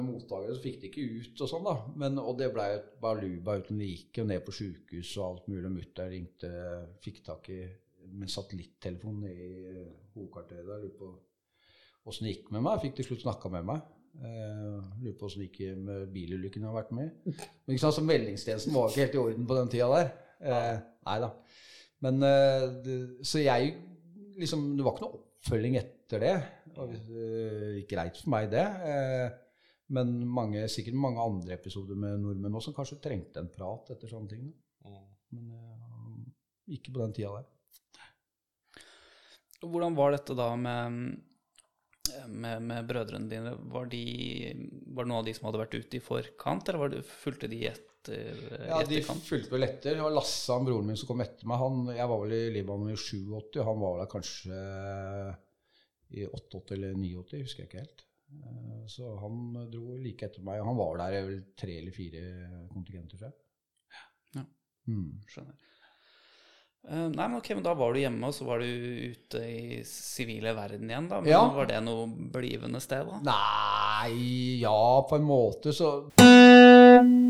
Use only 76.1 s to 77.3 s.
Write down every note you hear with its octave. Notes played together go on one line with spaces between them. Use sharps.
B3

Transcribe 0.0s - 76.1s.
med mottakere så fikk de ikke ut og sånn, da. Men, og det blei et baluba uten like, og ned på sjukehus og alt mulig. Mutter'n ringte, fikk tak i med en satellittelefon i eh, hovedkvarteret der. Lurer på åssen det gikk med meg. Fikk til slutt snakka med meg. Uh, lurer på åssen det gikk med bilulykken jeg har vært med i. Men ikke sant, så Meldingstjenesten var ikke helt i orden på den tida der. Uh, nei da. Men uh, det, Så jeg liksom Det var ikke noe oppfølging etter det. Og, uh, greit for meg, det. Uh, men mange, sikkert mange andre episoder med nordmenn også som kanskje trengte en prat etter sånne ting. Mm. Men uh, ikke på den tida der. Hvordan var dette da med, med, med brødrene dine? Var, de, var det noen av de som hadde vært ute i forkant, eller var det, fulgte de etter, Ja, i de etterkant? fulgte vel etter. Det var Lasse, han broren min, som kom etter meg. Han, jeg var vel i Libanon i 87, han var vel kanskje i 88 eller 89, husker jeg ikke helt. Eh, Så han dro like etter meg. Han var der i vel tre eller fire kontingenter, tror jeg. Ja. Mm. Skjønner. Eh, nei, men ok, men da var du hjemme, og så var du ute i sivile verden igjen, da. Men Ja. var det noe blivende sted, da? Nei, ja, på en måte. Så